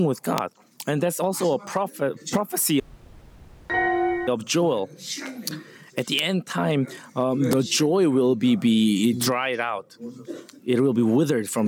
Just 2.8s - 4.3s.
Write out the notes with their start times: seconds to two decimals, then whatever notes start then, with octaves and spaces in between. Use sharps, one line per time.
3.70 F4 F#5 A#6